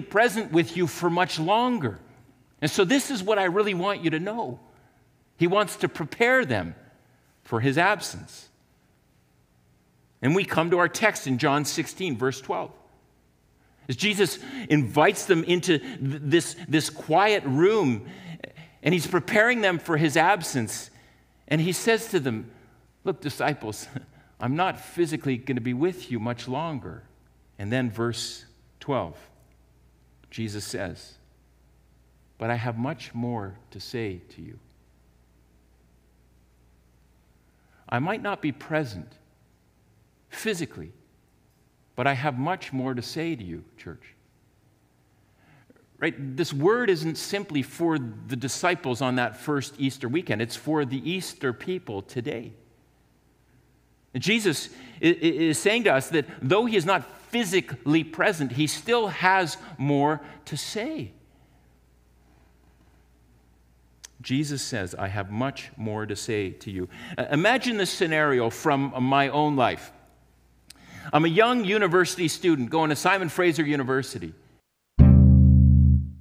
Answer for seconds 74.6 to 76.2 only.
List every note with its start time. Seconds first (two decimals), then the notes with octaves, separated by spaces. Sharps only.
74.99 D#2 C3 G3